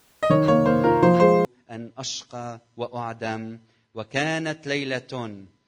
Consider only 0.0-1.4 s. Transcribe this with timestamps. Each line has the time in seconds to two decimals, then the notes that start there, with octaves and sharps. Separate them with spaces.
0.23 D#5
0.30 D#3 C#5
0.48 A#3 C#5
0.66 A#3 C5
0.84 F4 A#4
1.03 F3 C5
1.20 G#3 C5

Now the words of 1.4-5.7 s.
أن أشقى وأعدم. وكانت ليلة